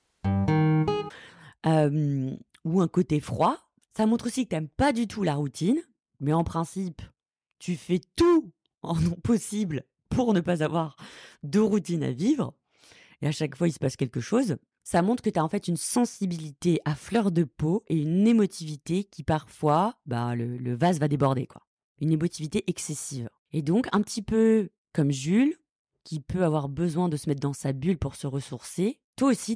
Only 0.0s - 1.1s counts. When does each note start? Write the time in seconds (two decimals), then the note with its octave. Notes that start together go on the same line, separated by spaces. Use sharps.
0.24 G2
0.48 D#3
0.88 G#4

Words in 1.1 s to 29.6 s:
euh, ou un côté froid. Ça montre aussi que t'aimes pas du tout la routine, mais en principe, tu fais tout en non possible pour ne pas avoir de routine à vivre. Et à chaque fois, il se passe quelque chose. Ça montre que tu as en fait une sensibilité à fleur de peau et une émotivité qui parfois, bah, le, vase va déborder, quoi. Une émotivité excessive. Et donc, un petit peu comme Jules, qui peut avoir besoin de se mettre dans sa bulle pour se ressourcer, toi aussi,